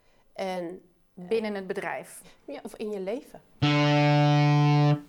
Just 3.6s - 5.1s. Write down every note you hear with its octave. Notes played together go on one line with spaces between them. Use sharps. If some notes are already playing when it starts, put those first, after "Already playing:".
D3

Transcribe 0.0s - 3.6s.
En Binnen het bedrijf. ja, of in je leven.